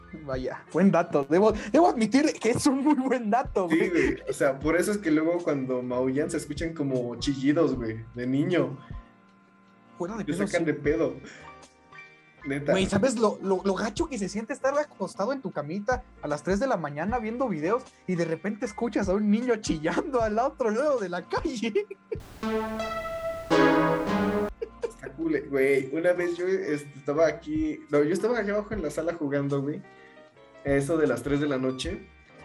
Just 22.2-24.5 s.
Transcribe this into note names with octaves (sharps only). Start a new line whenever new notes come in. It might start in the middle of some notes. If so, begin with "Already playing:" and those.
A3
E5
E3 C#4 D#4 G#4 B4 C#5
G2 G#3